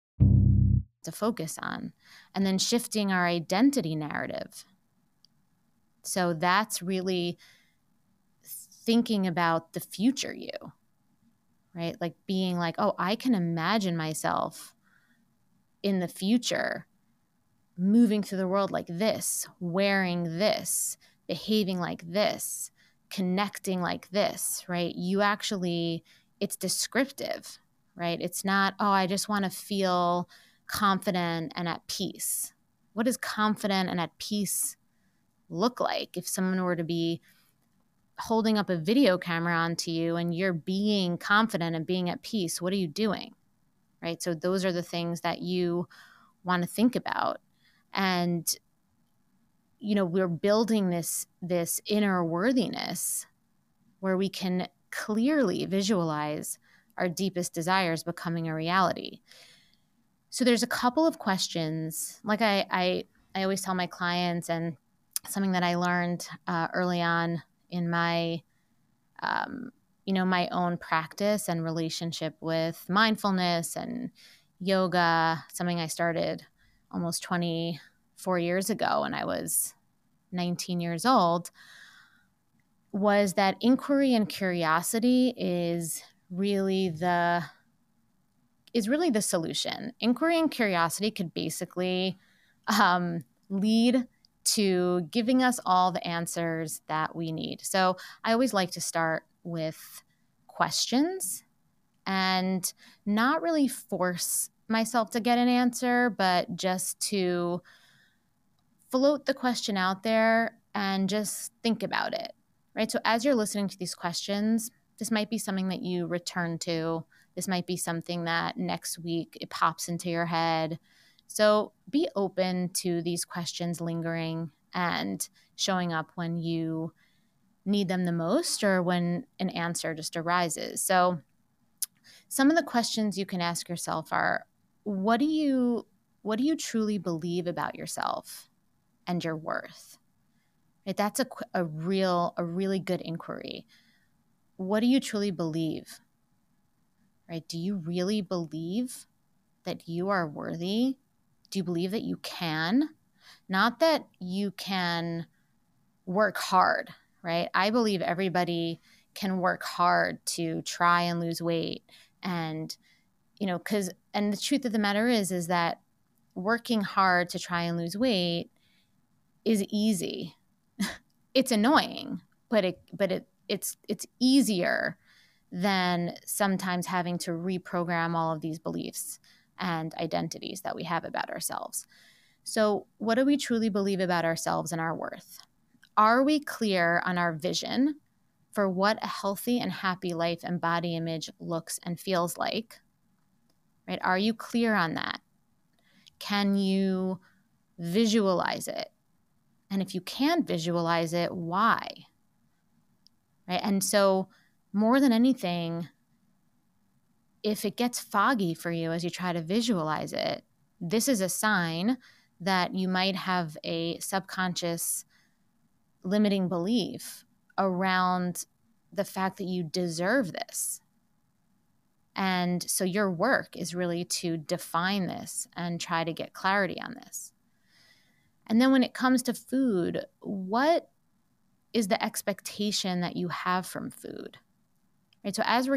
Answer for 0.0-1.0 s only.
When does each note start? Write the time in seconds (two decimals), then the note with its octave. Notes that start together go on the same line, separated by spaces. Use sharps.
0.20 C2 G2 B2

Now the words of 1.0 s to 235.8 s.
to focus on. And then shifting our identity narrative. So that's really thinking about the future you, right? Like being like, oh, I can imagine myself in the future moving through the world like this, wearing this, behaving like this, connecting like this, right? You actually, it's descriptive right? It's not, oh, I just want to feel confident and at peace. What does confident and at peace look like if someone were to be holding up a video camera onto you and you're being confident and being at peace? What are you doing? Right? So, those are the things that you want to think about. And you know we're building this this inner worthiness where we can clearly visualize our deepest desires becoming a reality. So there's a couple of questions, like I, I, I always tell my clients, and something that I learned uh, early on in my, um, you know, my own practice and relationship with mindfulness and yoga. Something I started almost 24 years ago when I was 19 years old was that inquiry and curiosity is really the is really the solution. Inquiry and curiosity could basically um, lead to giving us all the answers that we need. So I always like to start with questions and not really force myself to get an answer, but just to float the question out there and just think about it. Right. So as you're listening to these questions, this might be something that you return to. This might be something that next week it pops into your head. So be open to these questions lingering and showing up when you need them the most or when an answer just arises. So some of the questions you can ask yourself are what do you what do you truly believe about yourself and your worth? Right? That's a, a real a really good inquiry what do you truly believe? Right? Do you really believe that you are worthy? Do you believe that you can? Not that you can work hard, right? I believe everybody can work hard to try and lose weight and you know cuz and the truth of the matter is is that working hard to try and lose weight is easy. it's annoying, but it but it it's it's easier than sometimes having to reprogram all of these beliefs and identities that we have about ourselves. So, what do we truly believe about ourselves and our worth? Are we clear on our vision for what a healthy and happy life and body image looks and feels like? Right? Are you clear on that? Can you visualize it? And if you can't visualize it, why? Right? And so, more than anything, if it gets foggy for you as you try to visualize it, this is a sign that you might have a subconscious limiting belief around the fact that you deserve this. And so your work is really to define this and try to get clarity on this. And then when it comes to food, what is the expectation that you have from food. Right? So as we're